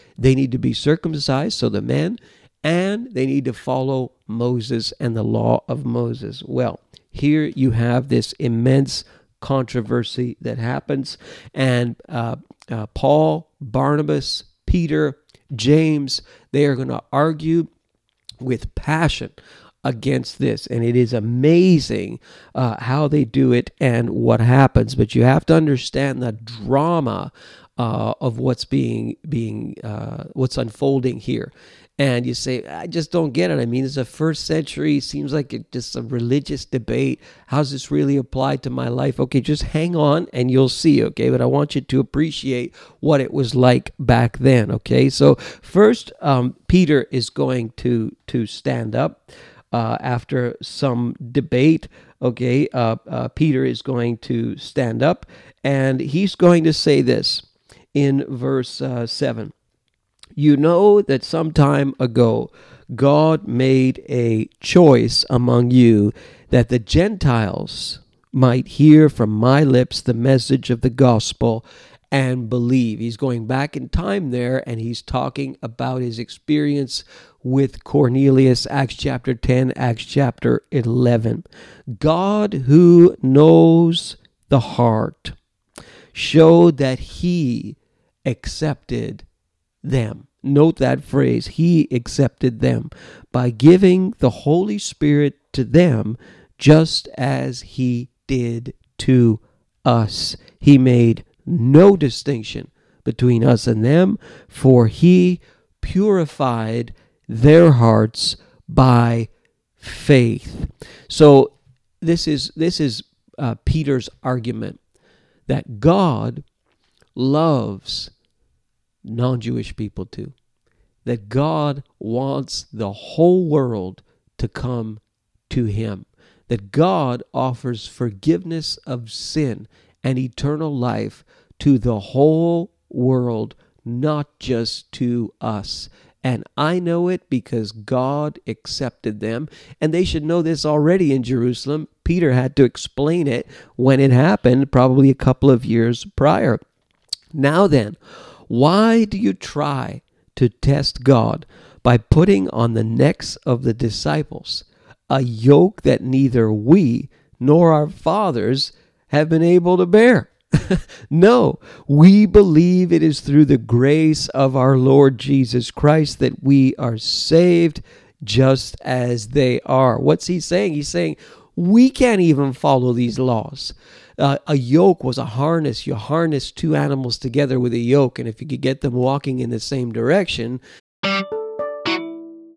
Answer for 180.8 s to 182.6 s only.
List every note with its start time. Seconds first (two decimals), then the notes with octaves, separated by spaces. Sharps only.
181.04 G3 D5
181.32 A4
181.59 D5
181.86 F#3 E4